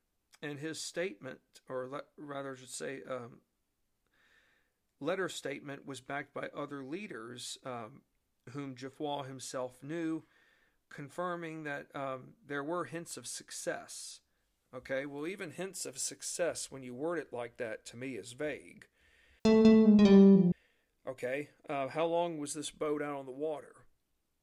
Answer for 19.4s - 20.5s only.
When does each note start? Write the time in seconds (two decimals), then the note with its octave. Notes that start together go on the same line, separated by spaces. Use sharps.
19.45 A3
19.65 A3
19.85 G#3
19.99 G#3
20.05 G3
20.35 F3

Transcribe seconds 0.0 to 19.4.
and his statement, or le- rather, I should say, um, letter statement was backed by other leaders um, whom Jouffroy himself knew, confirming that um, there were hints of success. Okay, well, even hints of success, when you word it like that, to me is vague.